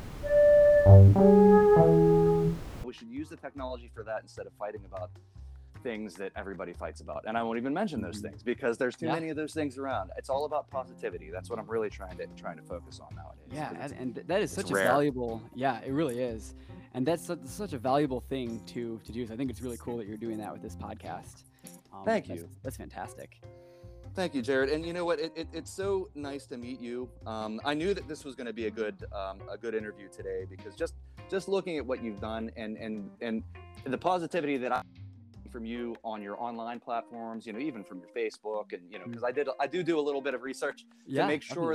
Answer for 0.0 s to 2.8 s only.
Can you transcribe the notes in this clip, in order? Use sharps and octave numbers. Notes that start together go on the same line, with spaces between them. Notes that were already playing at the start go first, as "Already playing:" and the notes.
D5
G2
G3 G#4
E3 G#4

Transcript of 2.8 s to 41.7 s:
We should use the technology for that instead of fighting about things that everybody fights about. And I won't even mention those Mhm. things because there's too Yeah. many of those things around. It's all about positivity. That's what I'm really trying to trying to focus on nowadays. Yeah, and, and that is such rare. a valuable. Yeah, it really is, and that's such, such a valuable thing to to do. So I think it's really cool that you're doing that with this podcast. Um, Thank that's- you. That's fantastic. Thank you, Jared. And you know what? It, it, it's so nice to meet you. Um, I knew that this was going to be a good um, a good interview today because just just looking at what you've done and and and the positivity that I from you on your online platforms, you know, even from your Facebook and you know, because I did I do do a little bit of research Yeah, to make sure